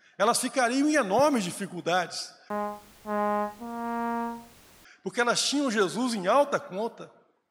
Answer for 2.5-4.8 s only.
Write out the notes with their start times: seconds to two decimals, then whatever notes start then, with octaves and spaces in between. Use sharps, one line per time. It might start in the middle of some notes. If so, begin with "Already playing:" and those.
Already playing: G#3
3.07 G#3
3.61 A#3